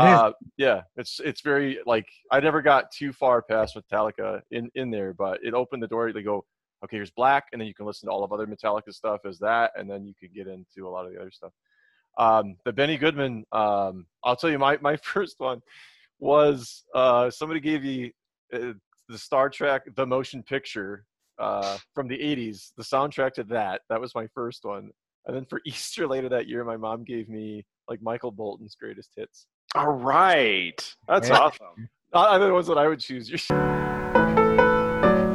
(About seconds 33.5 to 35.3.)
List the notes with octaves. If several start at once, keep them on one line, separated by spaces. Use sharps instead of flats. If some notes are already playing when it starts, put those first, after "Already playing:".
Already playing: D2 D3 F#3 B4
A2 E3 B4
A4
B4
A2 F#3 D5